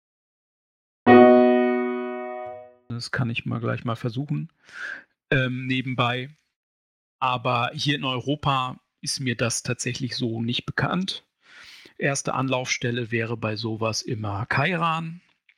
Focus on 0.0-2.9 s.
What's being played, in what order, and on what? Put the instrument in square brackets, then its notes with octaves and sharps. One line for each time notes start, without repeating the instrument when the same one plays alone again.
[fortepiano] B3 F#4 D#5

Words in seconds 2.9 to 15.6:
Das kann ich mal gleich mal versuchen. Ähm, nebenbei. Aber hier in Europa ist mir das tatsächlich so nicht bekannt. Erste Anlaufstelle wäre bei sowas immer Kairan,